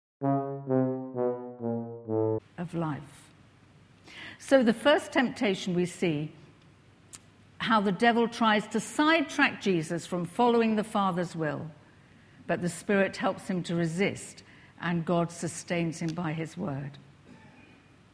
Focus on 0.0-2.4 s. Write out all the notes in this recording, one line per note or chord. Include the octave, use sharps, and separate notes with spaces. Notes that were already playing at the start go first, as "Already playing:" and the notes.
C#3
C3
B2
A#2
A2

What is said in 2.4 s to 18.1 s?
of life. So, the first temptation we see how the devil tries to sidetrack Jesus from following the Father's will, but the Spirit helps him to resist, and God sustains him by his word.